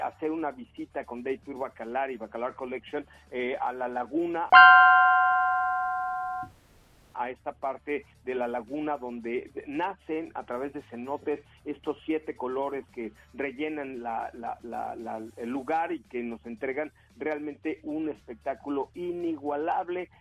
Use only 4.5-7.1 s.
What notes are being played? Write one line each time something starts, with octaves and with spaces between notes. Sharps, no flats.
F#5 C6 F6 G6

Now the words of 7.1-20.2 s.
a esta parte de la laguna donde nacen a través de cenotes estos siete colores que rellenan el lugar y que nos entregan realmente un espectáculo inigualable.